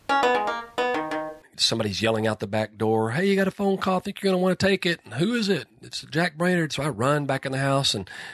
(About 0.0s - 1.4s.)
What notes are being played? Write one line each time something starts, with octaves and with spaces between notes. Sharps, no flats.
C#4
B3
G#3
A#3
B3
D#3
D#3